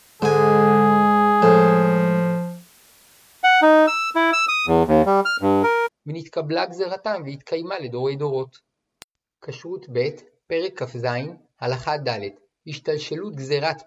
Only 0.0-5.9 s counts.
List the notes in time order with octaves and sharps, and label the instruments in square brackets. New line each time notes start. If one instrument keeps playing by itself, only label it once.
[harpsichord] G#2 G#5 [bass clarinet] D3 [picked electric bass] G#3 [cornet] G#4
[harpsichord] A2 [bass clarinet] F3
[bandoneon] F#5
D#4
E6
E4
E6
D#6
E2
D#2
G3
F6
G2
A#4